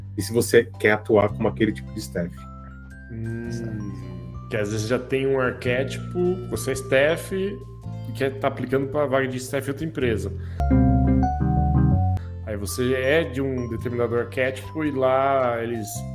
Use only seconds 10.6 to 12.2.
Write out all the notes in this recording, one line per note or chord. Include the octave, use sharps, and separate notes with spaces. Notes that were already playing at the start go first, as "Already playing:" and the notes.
Already playing: C#2 F5
B2 G3 C4
C#2
B2 G3 C4
D2 F#5
C3 D#3 G3
D2
C3 D#3 G3
F#2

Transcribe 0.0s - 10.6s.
E se você quer atuar como aquele tipo de staff. Hum, que às vezes já tem um arquétipo, você é staff e quer estar tá aplicando para a vaga de staff em outra empresa.